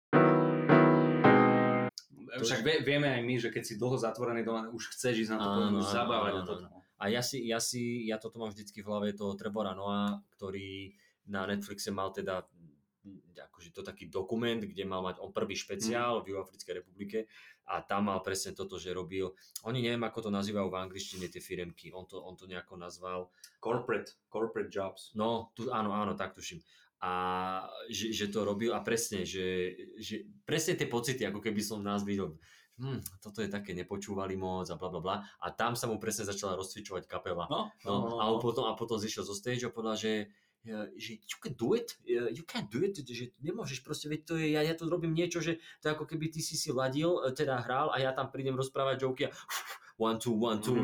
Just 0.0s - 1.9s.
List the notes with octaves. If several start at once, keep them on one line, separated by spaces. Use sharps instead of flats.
D#3 F#3 B3 E4
D#3 F#3 B3 E4
B2 G#3 C4 D#4